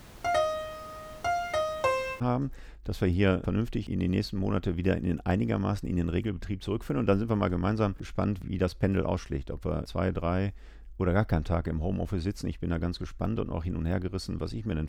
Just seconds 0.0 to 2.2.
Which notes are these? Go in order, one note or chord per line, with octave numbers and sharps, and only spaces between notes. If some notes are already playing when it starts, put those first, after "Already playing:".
F5
D#5
F5
D#5
C5